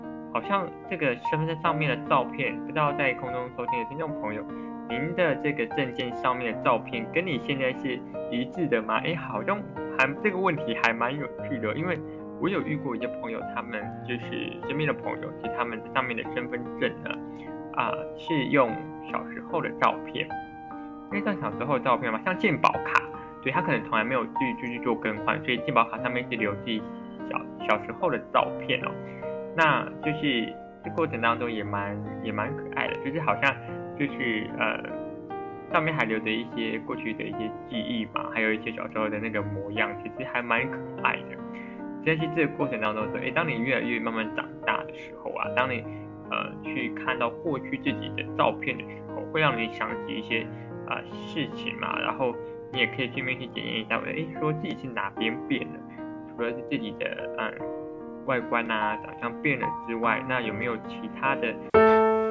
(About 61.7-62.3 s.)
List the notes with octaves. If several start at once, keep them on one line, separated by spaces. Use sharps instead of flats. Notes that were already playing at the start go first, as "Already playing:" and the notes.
A3 A4